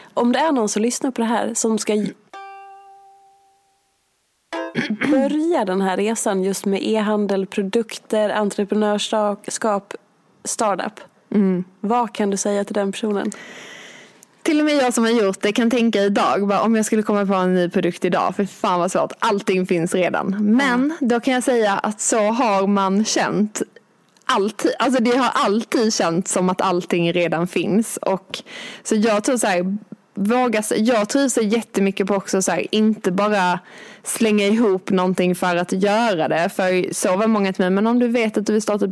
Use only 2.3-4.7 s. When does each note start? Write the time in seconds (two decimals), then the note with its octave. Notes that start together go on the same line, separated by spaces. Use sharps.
2.33 G4
4.53 E4 G#4 A#4 C5